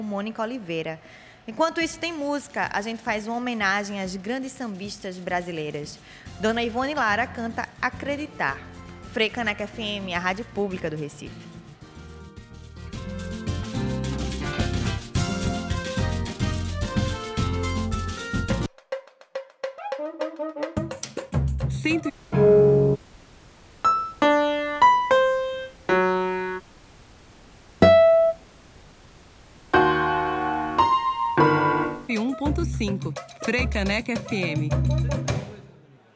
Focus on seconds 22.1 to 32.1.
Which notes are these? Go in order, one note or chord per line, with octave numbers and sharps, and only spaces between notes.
F#1 C#2 G3 G#3 A4 G#5
E6
D4
B5
C5
F#3
E5
D#2 F#4 C6 G6
A#5 C6
G1 D#3 A#4 B5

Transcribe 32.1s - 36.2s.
e um ponto cinco, Caneca FM.